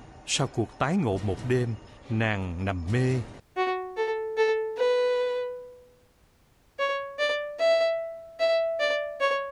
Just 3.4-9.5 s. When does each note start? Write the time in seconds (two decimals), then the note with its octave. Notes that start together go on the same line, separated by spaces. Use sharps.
3.57 F#4
3.97 A4
4.37 A4
4.77 B4
6.79 C#5
7.19 D5
7.59 E5
8.39 E5
8.80 D5
9.20 C#5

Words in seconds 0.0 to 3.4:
sau cuộc tái ngộ một đêm, nàng nằm mê,